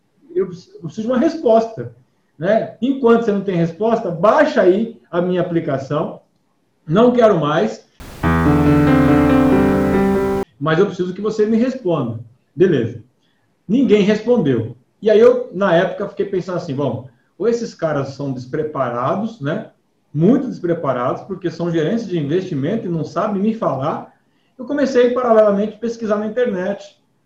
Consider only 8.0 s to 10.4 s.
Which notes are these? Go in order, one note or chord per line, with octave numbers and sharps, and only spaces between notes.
E2
D3
D3
C4
D3
C4
G3
C4
G3
G3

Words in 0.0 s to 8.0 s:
eu preciso de uma resposta. Né? Enquanto você não tem resposta, baixa aí a minha aplicação. Não quero mais,